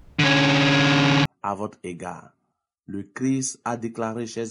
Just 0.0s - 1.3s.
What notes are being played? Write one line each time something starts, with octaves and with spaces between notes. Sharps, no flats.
D3 C#4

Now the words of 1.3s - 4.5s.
à votre égard. Le Christ a déclaré, chers